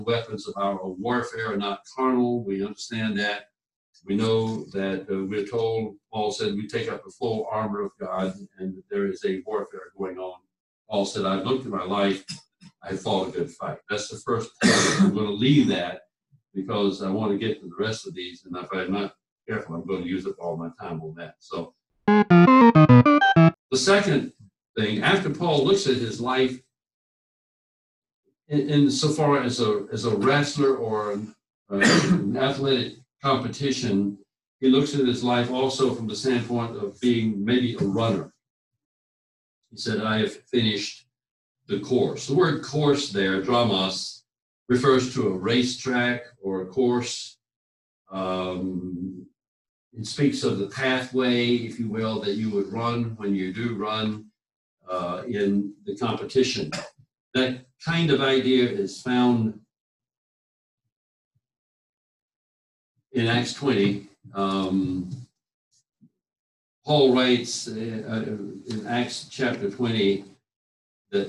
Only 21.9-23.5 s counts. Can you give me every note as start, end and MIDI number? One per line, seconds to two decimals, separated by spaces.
22.08 22.22 56
22.30 22.45 53
22.47 22.61 60
22.61 22.70 58
22.75 22.85 51
22.89 23.01 47
23.06 23.18 62
23.21 23.32 79
23.36 23.48 52